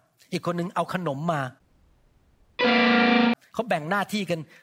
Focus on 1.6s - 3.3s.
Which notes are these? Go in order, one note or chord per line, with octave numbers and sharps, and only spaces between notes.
A#3 B4